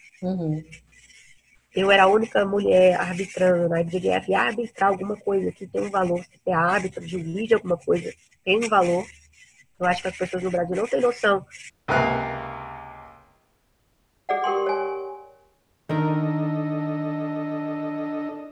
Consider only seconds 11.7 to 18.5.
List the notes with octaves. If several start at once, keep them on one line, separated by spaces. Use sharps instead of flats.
C#2 C3 A#3 B4 F5 F#6
G#4 D5 F#5
G4 A#4 G5 C6
C#5 G#5
D#3 D4 A4 A#4 D#5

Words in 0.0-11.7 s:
Uhum. Eu era a única mulher arbitrando na IBJJF. Arbitrar alguma coisa que tem um valor, se é árbitro, juiz de alguma coisa, tem um valor. Eu acho que as pessoas no Brasil não têm noção